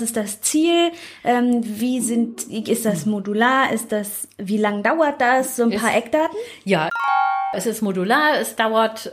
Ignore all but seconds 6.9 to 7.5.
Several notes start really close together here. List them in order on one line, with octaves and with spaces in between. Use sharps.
F6 A#5 C#6 G#5 G5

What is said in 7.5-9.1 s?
es ist modular. Es dauert,